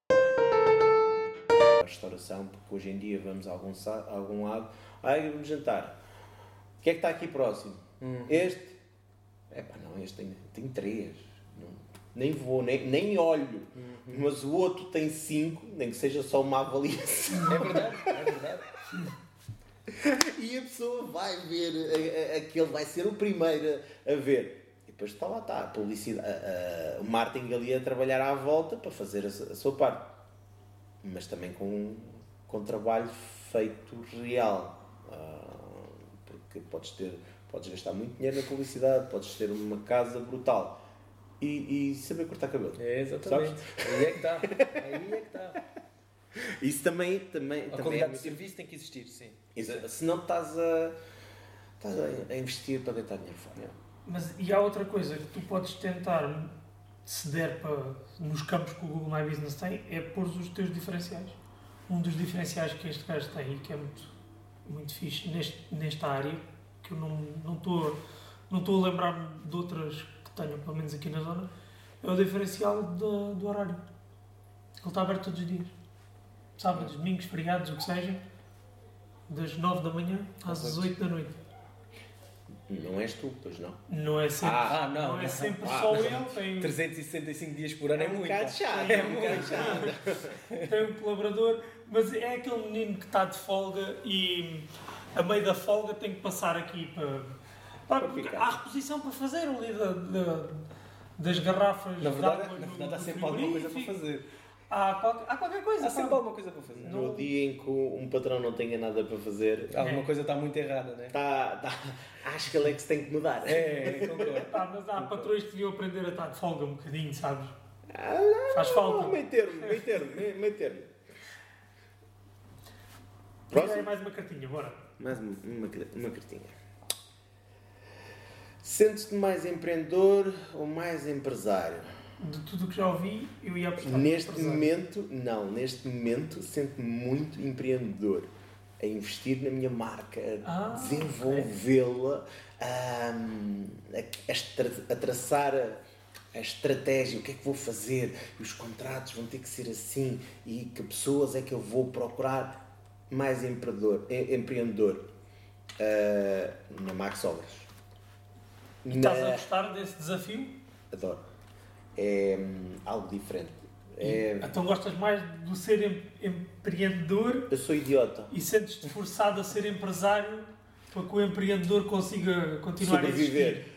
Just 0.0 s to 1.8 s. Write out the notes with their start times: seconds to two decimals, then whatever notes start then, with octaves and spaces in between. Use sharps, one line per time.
0.10 C5
0.38 A#4
0.52 A4
0.66 A4
0.81 A4
1.50 A#4
1.60 D5